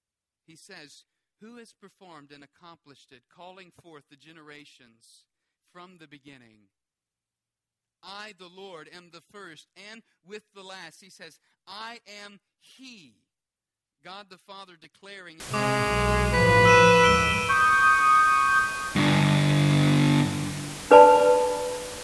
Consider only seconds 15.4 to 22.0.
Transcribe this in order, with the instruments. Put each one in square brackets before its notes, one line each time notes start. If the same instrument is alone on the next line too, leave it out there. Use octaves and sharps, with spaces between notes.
[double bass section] C3 [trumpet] G#3 [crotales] D6
[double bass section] B1
[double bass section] A1 G2 F3 [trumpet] B4 [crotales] B6
[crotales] E6 D#7 E7
[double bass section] D#2 G#3 [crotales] D7 G7
[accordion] C#6 D#6 G6
[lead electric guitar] G2 D3
[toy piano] D4 B4 D5 A5 B5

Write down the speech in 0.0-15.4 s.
he says, Who has performed and accomplished it, calling forth the generations from the beginning? I, the Lord, am the first and with the last. He says, I am He. God the Father declaring